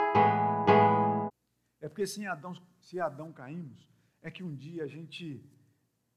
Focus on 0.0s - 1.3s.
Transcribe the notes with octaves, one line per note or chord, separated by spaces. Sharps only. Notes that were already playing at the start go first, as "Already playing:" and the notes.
Already playing: E4 G#4
A2 E3 G#3 B3
A2 E3 G#3 B3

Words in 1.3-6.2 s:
É porque se Adão, se Adão caímos, é que um dia a gente